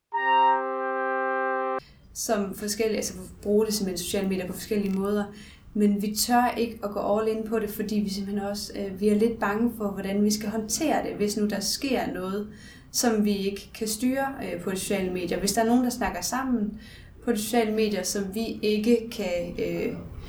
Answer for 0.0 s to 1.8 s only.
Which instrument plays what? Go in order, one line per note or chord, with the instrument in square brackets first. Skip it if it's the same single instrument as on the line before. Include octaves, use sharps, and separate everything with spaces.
[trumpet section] C4 G4 A#5